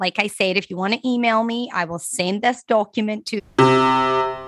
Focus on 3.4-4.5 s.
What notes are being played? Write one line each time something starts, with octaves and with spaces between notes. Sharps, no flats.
C3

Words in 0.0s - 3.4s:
Like I said, if you want to email me, I will send this document to